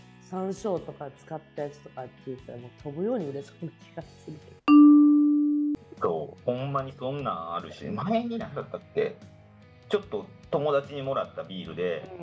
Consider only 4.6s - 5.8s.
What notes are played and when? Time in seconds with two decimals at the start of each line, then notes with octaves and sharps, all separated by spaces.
4.68 D4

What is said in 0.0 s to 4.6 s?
山椒とか使ったやつとかって言ったらもう飛ぶように売れそうな気がする。